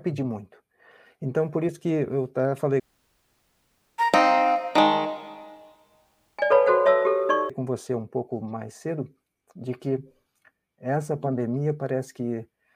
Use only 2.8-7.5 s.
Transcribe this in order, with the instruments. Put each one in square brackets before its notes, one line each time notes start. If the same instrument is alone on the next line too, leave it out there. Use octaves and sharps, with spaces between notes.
[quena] A#5
[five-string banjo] C4 D#4 [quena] F5
[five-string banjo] D#3 G#3 [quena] A5
[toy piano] D5 G#5
A4 B4 C#5 F5 A5 B5
F#4 A4 C5 F#5
C#5 E5 A5 E6
G4 A4
D#4 D5 C#6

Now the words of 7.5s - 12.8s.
com você um pouco mais cedo, de que essa pandemia parece que